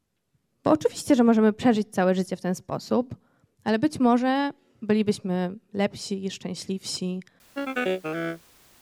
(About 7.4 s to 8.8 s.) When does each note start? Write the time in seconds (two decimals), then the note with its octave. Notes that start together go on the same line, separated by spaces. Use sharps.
7.57 C#4
7.66 C4
7.76 B3
7.85 F#3
8.04 D#3
8.14 E3